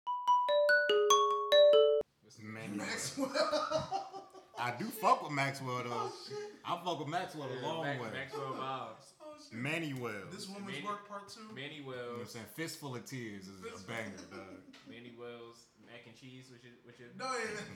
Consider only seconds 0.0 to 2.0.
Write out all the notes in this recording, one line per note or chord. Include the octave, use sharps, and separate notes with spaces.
B5
B5
D5
F#6
G#4
C#6
C#6
D5
A4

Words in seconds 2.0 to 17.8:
What's his Man, Maxwell. I do fuck with Maxwell though. oh shit. I fuck with Maxwell a long Max- way. Maxwell vibes Oh shit. Manuel. This woman's Manny- work part two. Manny you know I'm saying? Fistful of Tears is a banger, dog. Manny Wells mac and cheese which your which your No, yeah,